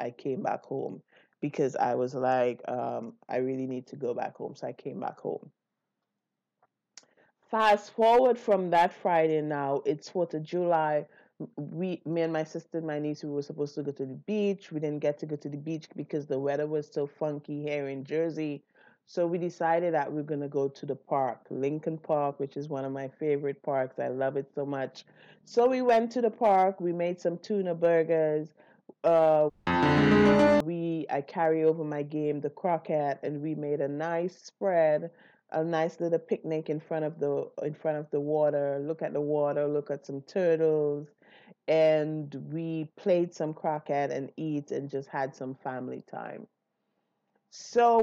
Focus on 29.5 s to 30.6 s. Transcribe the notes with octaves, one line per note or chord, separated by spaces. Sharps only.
F2
D3
G#3
G#3
D4
D4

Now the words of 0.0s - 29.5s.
I came back home because I was like, um, I really need to go back home. So I came back home. Fast forward from that Friday now, it's 4th of July. We, me and my sister and my niece, we were supposed to go to the beach. We didn't get to go to the beach because the weather was so funky here in Jersey. So we decided that we we're going to go to the park, Lincoln Park, which is one of my favorite parks. I love it so much. So we went to the park. We made some tuna burgers. Uh,